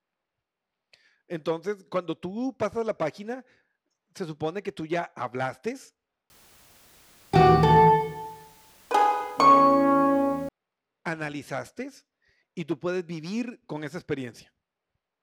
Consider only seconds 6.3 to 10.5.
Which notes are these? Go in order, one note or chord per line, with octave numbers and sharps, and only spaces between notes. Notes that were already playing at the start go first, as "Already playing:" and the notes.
D1 D#3 E3 F#4 G4
A4
G#4 B4
E2 C#4 C#6